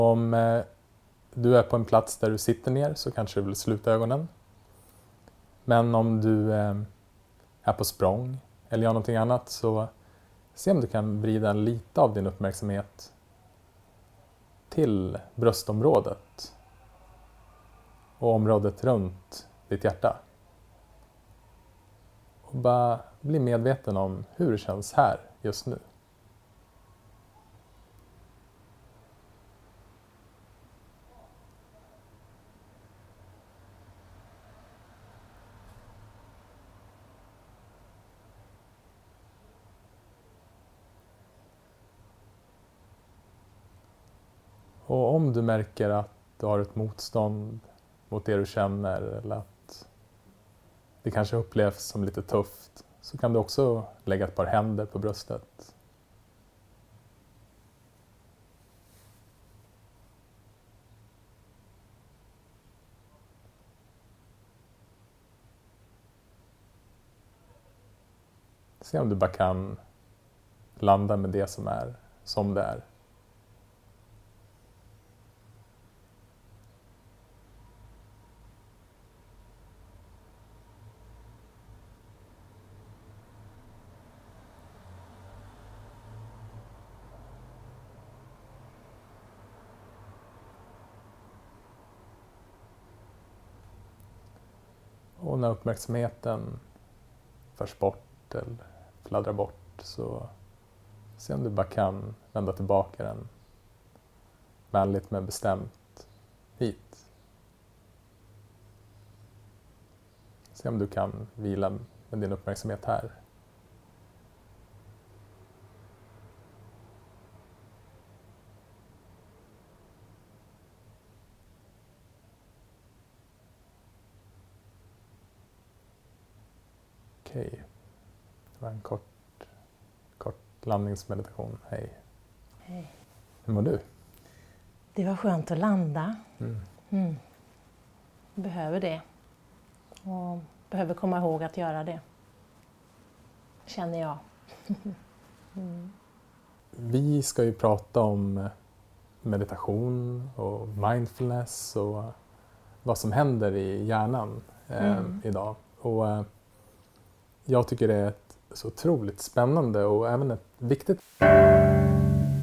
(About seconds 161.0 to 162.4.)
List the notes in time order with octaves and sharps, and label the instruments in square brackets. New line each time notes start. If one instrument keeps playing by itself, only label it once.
[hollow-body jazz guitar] C#2 F#2 D4 G4 C#5 E5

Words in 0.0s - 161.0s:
om eh, du är på en plats där du sitter ner så kanske du vill sluta ögonen. Men om du eh, är på språng eller gör någonting annat så se om du kan vrida lite av din uppmärksamhet till bröstområdet och området runt ditt hjärta. Och bara bli medveten om hur det känns här just nu. Och om du märker att du har ett motstånd mot det du känner eller att det kanske upplevs som lite tufft så kan du också lägga ett par händer på bröstet. Se om du bara kan landa med det som är som det är. Och när uppmärksamheten förs bort eller fladdrar bort så se om du bara kan vända tillbaka den vänligt men bestämt hit. Se om du kan vila med din uppmärksamhet här. Okej. Det var en kort, kort landningsmeditation. Hej. Hej. Hur mår du? Det var skönt att landa. Mm. Mm. Behöver det. Och behöver komma ihåg att göra det. Känner jag. mm. Vi ska ju prata om meditation och mindfulness och vad som händer i hjärnan eh, Mm. idag. Och, eh, jag tycker det är så otroligt spännande och även ett viktigt